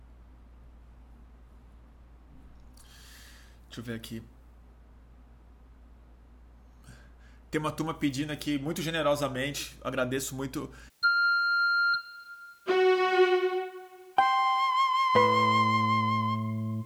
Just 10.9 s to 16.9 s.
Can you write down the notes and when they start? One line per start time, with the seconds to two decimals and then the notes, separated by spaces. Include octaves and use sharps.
11.03 F6
12.67 F#4
14.18 G5 C6
15.15 A2 B4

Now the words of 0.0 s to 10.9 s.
Deixa eu ver aqui. Tem uma turma pedindo aqui muito generosamente, agradeço muito